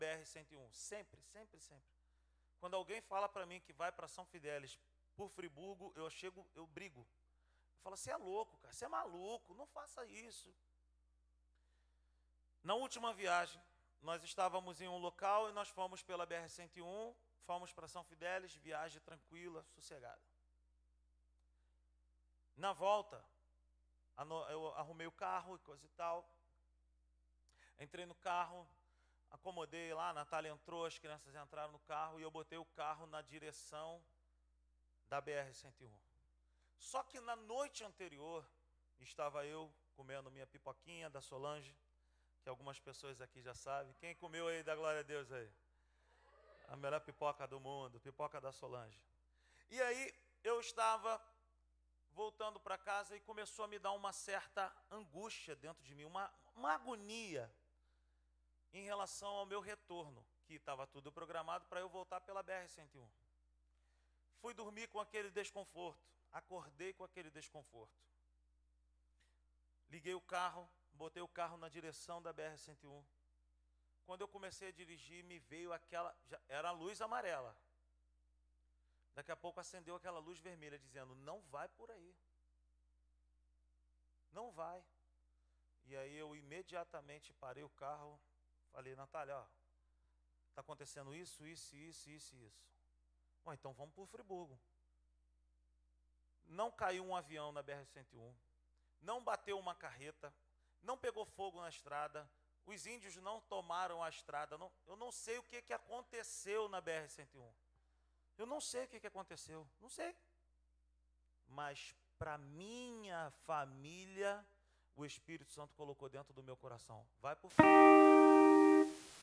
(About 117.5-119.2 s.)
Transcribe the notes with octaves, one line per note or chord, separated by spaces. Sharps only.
D#4 G4